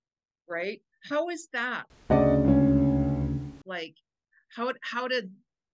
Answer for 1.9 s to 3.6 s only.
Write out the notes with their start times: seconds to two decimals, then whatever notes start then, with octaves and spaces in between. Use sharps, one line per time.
2.10 D2 C#3 D5 D#5 F#5
2.44 C#2 C#4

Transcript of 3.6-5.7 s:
Like, how how did